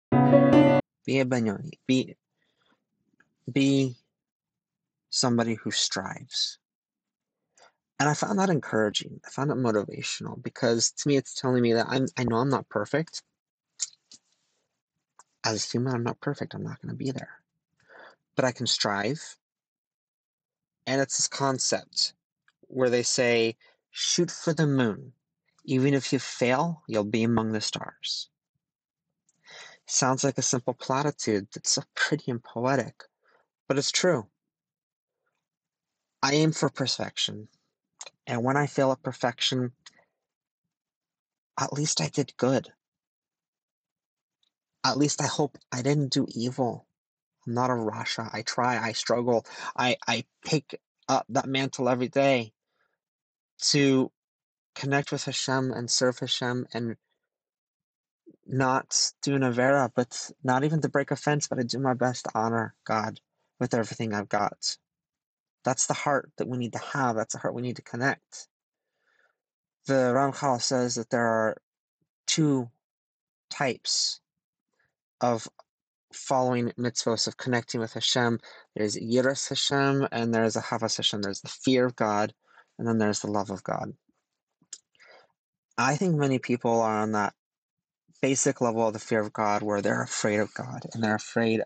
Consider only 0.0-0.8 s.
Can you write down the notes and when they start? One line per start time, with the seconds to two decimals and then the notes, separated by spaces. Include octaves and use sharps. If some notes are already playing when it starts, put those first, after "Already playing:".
0.12 C#3 B3
0.32 C#4
0.53 C#3 D4